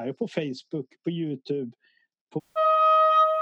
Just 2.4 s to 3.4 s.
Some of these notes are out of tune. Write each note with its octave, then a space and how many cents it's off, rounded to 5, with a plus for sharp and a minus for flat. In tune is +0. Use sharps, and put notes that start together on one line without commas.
D#5 +20